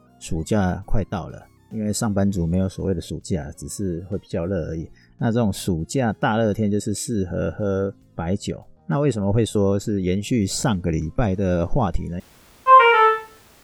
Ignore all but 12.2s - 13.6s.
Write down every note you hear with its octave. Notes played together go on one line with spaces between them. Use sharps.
C5
A#4
A4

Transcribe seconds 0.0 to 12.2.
暑假快到了，因为上班族没有所谓的暑假，只是会比较热而已。那这种暑假大热天就是适合喝白酒。那为什么会说是延续上个礼拜的话题呢？